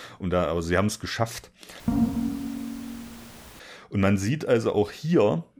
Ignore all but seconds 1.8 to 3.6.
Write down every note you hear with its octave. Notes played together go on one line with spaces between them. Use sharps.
A#3 C#4